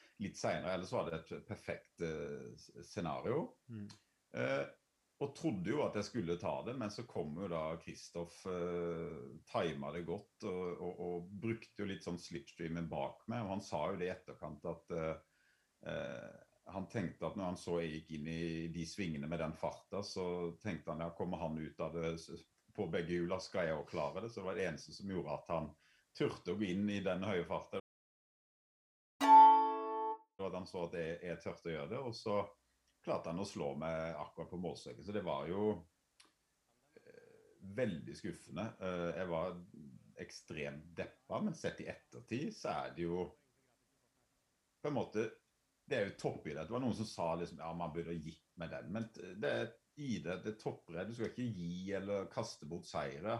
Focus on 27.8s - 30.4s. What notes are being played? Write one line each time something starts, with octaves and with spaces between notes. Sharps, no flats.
C#4 E4 A4 A5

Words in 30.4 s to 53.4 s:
Var at han så at jeg, jeg turte å gjøre det. Og så klarte han å slå meg akkurat på målstreken. Så det var jo eh, veldig skuffende. Eh, jeg var ekstremt deppa, men sett i ettertid så er det jo på en måte det er jo toppidrett. Det var noen som sa liksom, ja, man burde gitt med den. Men det er idrett, det er toppidrett. Du skal ikke gi eller kaste bort seire.